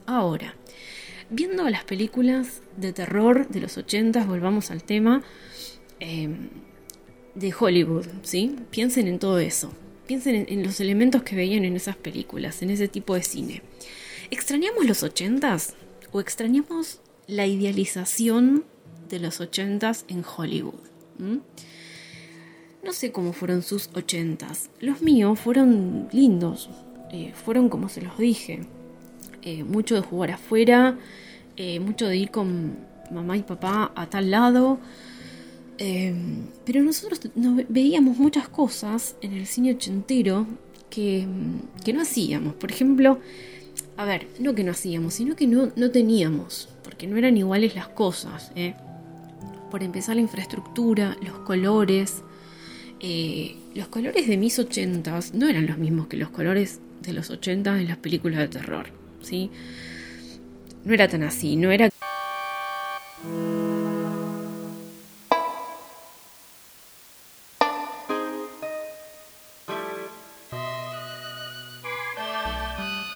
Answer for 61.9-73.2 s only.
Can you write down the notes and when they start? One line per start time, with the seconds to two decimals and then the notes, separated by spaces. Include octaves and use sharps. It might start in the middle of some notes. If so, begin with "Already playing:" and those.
62.02 D5 G5 C#6
63.22 E3 G#3
65.32 E4
67.61 D4
68.09 C4 D#4 G#4 C5
68.62 D#5
69.68 F3 G3 A3 E4
70.52 B2 D#5 E5 C6
70.95 F#6
71.84 B4 G#5 C6 D6
72.17 A3 D5 A5 G6
72.45 B1
72.78 G3 D#6 F#6